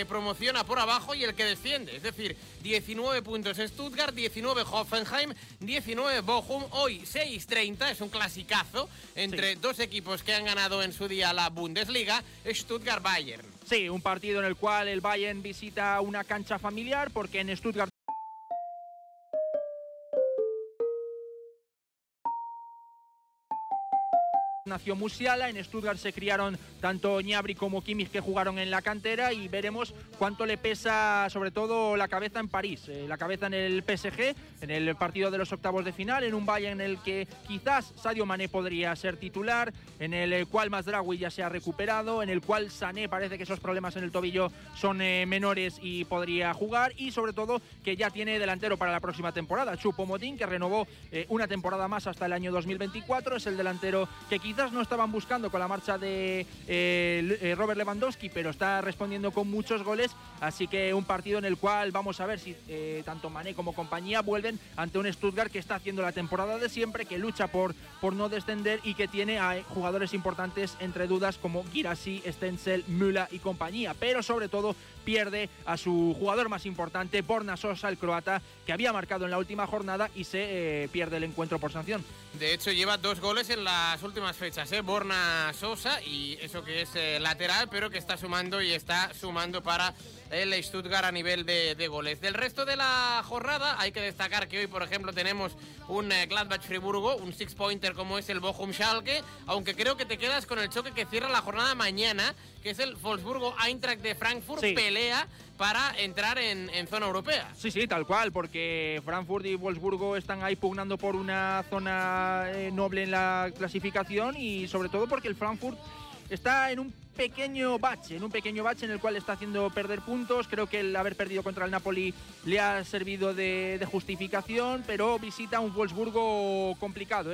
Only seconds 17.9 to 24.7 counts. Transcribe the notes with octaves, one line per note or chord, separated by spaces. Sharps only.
A5
F5
D#5
D5
D5
C5
A4
A#4
A#5
A5
G5
G5
F5
G5